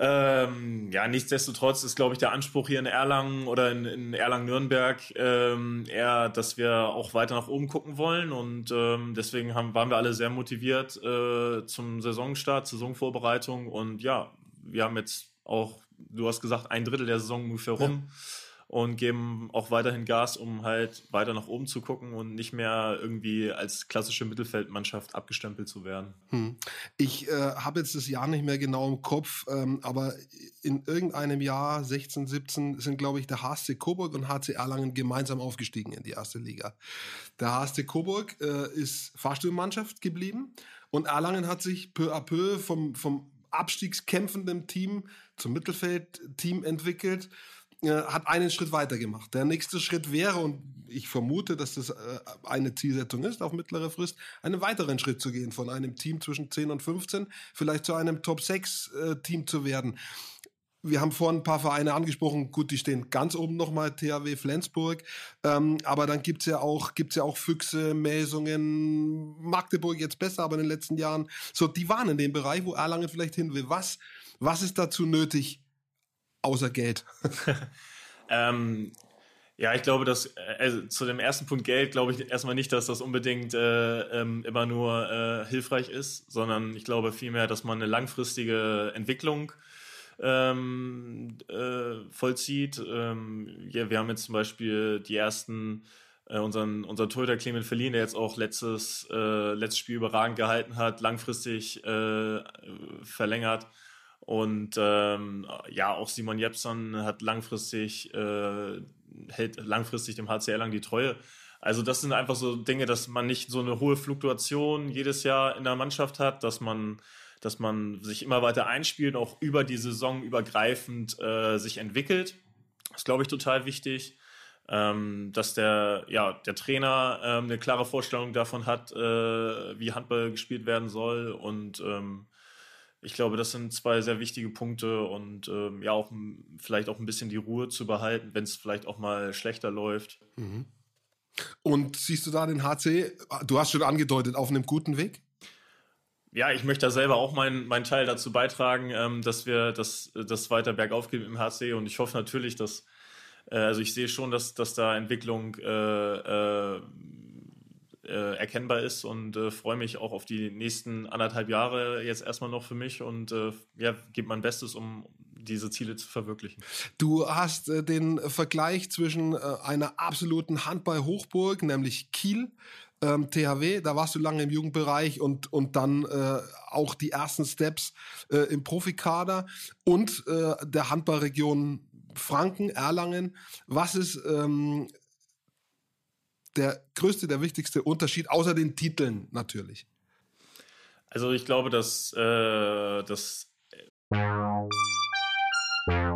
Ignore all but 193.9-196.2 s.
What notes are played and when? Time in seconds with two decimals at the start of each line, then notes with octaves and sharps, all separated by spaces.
194.11 G#2
194.71 D6
195.13 G5
195.52 F6
195.87 F2